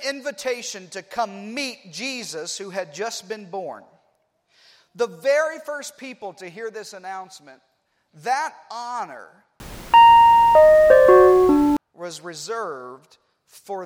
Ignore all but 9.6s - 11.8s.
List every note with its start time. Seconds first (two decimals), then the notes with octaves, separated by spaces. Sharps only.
9.94 A#5
10.55 D#5
10.90 C5 D5
11.08 F#4
11.49 D4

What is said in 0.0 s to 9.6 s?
invitation to come meet Jesus, who had just been born, the very first people to hear this announcement, that honor